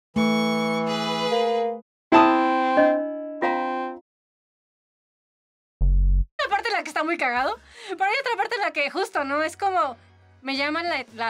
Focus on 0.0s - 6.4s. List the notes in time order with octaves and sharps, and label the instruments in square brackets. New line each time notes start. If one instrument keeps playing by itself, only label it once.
[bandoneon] E3 [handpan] A3 [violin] C#6
[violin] G#4 B4
[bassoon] A#3
[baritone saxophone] C4 [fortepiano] E4 A5 D#6
[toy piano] D4 D#5
[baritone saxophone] C4 [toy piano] F4 F5 A#5
[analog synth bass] F#1